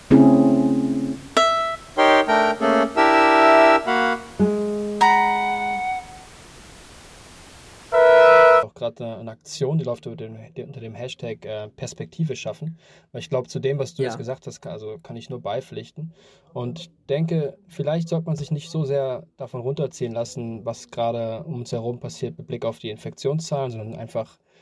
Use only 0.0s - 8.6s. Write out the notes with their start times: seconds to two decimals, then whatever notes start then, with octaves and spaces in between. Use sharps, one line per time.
0.11 C#3 A3 C4 C#4 E4 G#4
1.37 E5
1.98 D#4 G4 A#4 C#5 G5 C6
2.28 A3 D4 A#4 G5 A#5
2.61 A3 A#3 C#4 G#4 A4
2.97 D4 E4 G4 A#4 E5 E6
3.87 A#3 F#4 F5 F#5 B5
4.39 G#3
5.01 F#5 A#5 B5
7.92 A#4 B4 E5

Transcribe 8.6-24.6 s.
auch gerade eine, eine, Aktion, die läuft über den, unter dem Hashtag äh, Perspektive schaffen. Weil ich glaube, zu dem, was du ja. jetzt gesagt hast, kann, also kann ich nur beipflichten. Und denke, vielleicht sollte man sich nicht so sehr davon runterziehen lassen, was gerade um uns herum passiert mit Blick auf die Infektionszahlen, sondern einfach